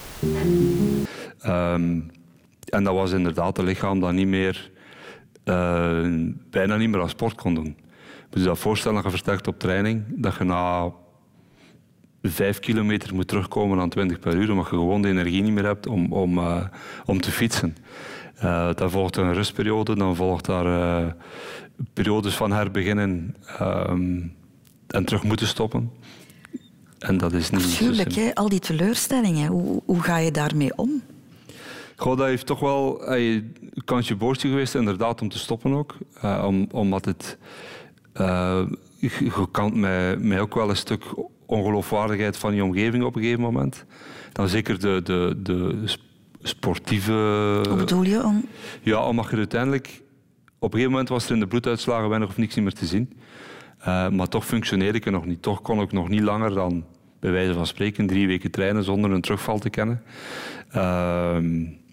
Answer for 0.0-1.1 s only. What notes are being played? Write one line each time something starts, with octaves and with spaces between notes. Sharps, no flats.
D#2
F3
C#3
G#3